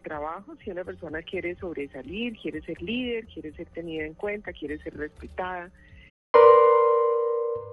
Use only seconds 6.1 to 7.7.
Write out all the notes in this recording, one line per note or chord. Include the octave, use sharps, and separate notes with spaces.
A#4 B4 D5 C6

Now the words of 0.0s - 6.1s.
trabajo, si una persona quiere sobresalir, quiere ser líder, quiere ser tenida en cuenta, quiere ser respetada,